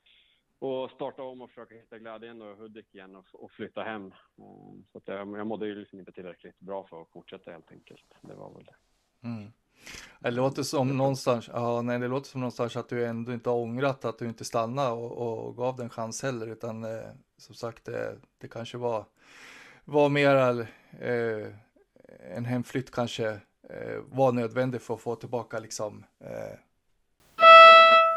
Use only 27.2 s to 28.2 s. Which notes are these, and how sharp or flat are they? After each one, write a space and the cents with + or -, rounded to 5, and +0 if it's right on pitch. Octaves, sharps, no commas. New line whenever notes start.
E5 -5